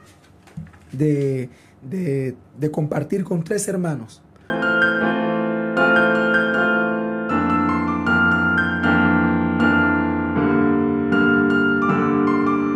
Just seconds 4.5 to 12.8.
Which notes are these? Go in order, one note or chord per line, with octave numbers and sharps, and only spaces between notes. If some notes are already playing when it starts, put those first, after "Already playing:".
Already playing: E3 A3 C4 F4 G6
F6
G6
E3 A3 C4 F4
E3 A3 C4 F4 F6
G6
F6
G6
E3 A3 C4 F4 F6
F2 E3 A#3 D4 E6
E6
C6
D6
F2 E3 A#3 D4 F6
F6
G6
F2 E3 A#3 D4 F6
F2 E3 A#3 D4 F6
G2 D3 G3 A#3
G2 D3 G3 A#3 F6
F6
D6
G2 D3 G3 A#3 E6
C6
D6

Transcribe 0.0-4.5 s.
de, de- de compartir con tres hermanos,